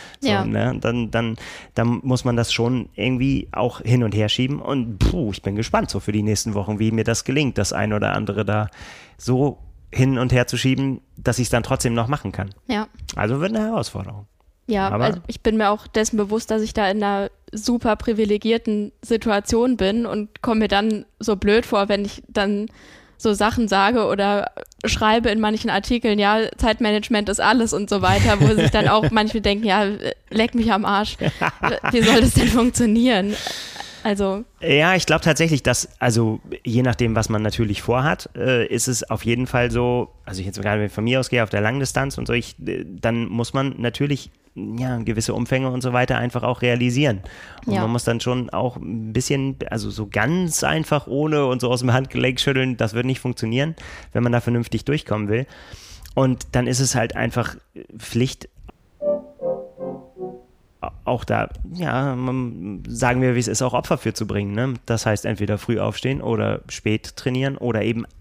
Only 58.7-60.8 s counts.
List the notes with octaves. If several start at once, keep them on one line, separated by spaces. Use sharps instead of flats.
A2 F#3 A3 C4 D5
D#3 G3 A#3 C5
C#3 F#3 A3 C4 C5
D#3 F#3 B3 F#4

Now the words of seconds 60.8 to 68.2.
auch da, ja, sagen wir, wie es ist, auch Opfer für zu bringen. Ne? Das heißt, entweder früh aufstehen oder spät trainieren oder eben